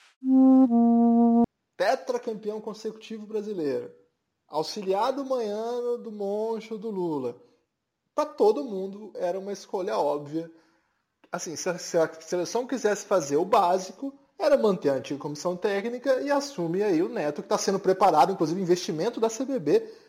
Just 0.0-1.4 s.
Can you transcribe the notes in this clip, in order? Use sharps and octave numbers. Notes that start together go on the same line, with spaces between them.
C4
A#3